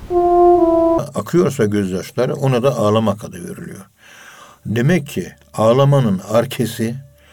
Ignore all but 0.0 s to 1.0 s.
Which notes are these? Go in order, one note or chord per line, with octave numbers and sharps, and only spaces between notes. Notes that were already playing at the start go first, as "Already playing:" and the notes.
F4
E4